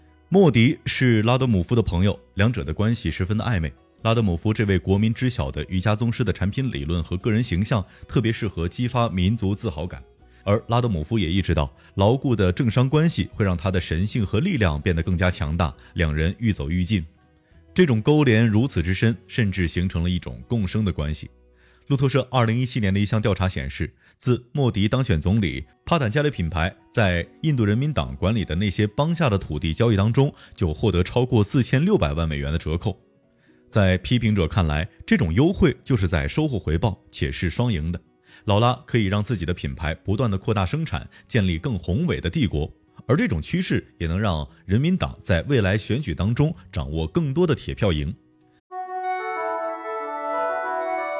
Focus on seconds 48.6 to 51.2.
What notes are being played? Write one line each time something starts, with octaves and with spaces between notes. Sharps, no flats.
F#4
F#4
F#5
A4
E4
E4
E5
A4
D4
E5
B4
F#4
E4
F#5
D5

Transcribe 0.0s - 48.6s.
莫迪是拉德姆夫的朋友，两者的关系十分的暧昧。拉德姆夫这位国民知晓的瑜伽宗师的产品理论和个人形象，特别适合激发民族自豪感。而拉德姆夫也意识到，牢固的政商关系会让他的神性和力量变得更加强大，两人愈走愈近。这种勾连如此之深，甚至形成了一种共生的关系。路透社二零一七年的一项调查显示，自莫迪当选总理，帕坦加利品牌在印度人民党管理的那些邦下的土地交易当中，就获得超过四千六百万美元的折扣。在批评者看来，这种优惠就是在收获回报，且是双赢的。劳拉可以让自己的品牌不断的扩大生产，建立更宏伟的帝国，而这种趋势也能让人民党在未来选举当中掌握更多的铁票营。